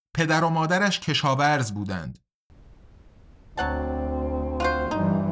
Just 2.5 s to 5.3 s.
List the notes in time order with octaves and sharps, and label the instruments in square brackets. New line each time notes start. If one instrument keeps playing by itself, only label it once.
[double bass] D2 C4 [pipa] F#3 F#5 A5
[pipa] F4 F#4 C5
[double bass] G2 E3 [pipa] D#4